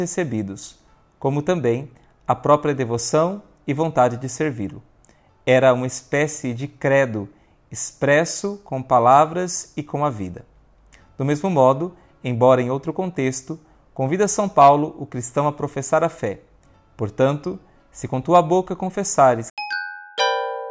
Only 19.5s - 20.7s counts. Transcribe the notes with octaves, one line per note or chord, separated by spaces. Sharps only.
G#5
F#6 G6
A#4 C5 D5 G5 B5 G6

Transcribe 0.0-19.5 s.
recebidos, como também a própria devoção e vontade de servi-lo. Era uma espécie de credo expresso com palavras e com a vida. Do mesmo modo, embora em outro contexto, convida São Paulo o cristão a professar a fé. Portanto, se com tua boca confessares